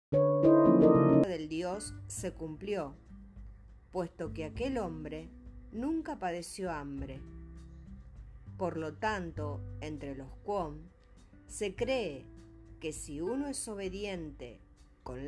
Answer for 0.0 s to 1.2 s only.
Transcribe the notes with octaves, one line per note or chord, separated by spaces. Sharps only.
D3 B4 C#5
D#4 E4 A4 C5 D#5
F3 F#3 A#3 C#4 D#4 F4
D#4 A4 A#4 D5 D#5
C#3
C#4 D#4